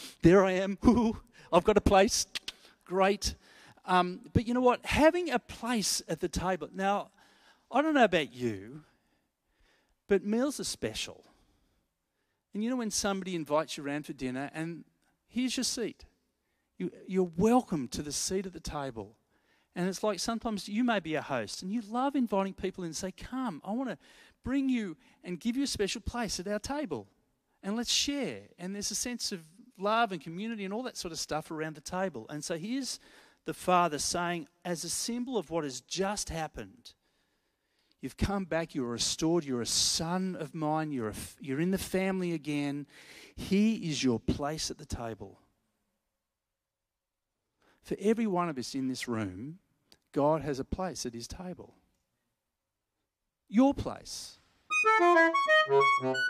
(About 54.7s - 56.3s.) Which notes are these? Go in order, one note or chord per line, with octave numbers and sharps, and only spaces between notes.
D#6
A4
F4
E4
C#6
D#5
C#3
C#6
C3
F#6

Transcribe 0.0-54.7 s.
There I am. Ooh, I've got a place. Great. Um, but you know what? Having a place at the table. Now, I don't know about you, but meals are special. And you know when somebody invites you around for dinner and here's your seat. You, you're welcome to the seat at the table. And it's like sometimes you may be a host and you love inviting people in and say, Come, I want to bring you and give you a special place at our table and let's share. And there's a sense of love and community and all that sort of stuff around the table. And so here's the Father saying, as a symbol of what has just happened, you've come back, you're restored, you're a son of mine, you're, a, you're in the family again. Here is your place at the table. For every one of us in this room, God has a place at his table. Your place